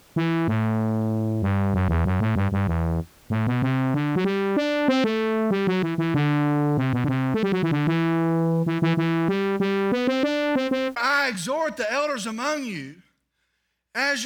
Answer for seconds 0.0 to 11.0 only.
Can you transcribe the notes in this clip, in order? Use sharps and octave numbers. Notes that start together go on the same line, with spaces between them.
E3
A2
G2
F#2
E2
F#2
A2
G2
G2
E2
A2
B2
C3
D3
F#3
G3
D4
C4
A3
G3
F#3
E3
E3
D3
C3
B2
D3
C3
A3
G3
F#3
E3
D3
E3
E3
E3
E3
G3
G3
B3
C4
D4
C4
C4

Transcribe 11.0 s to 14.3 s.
I exhort the elders among you as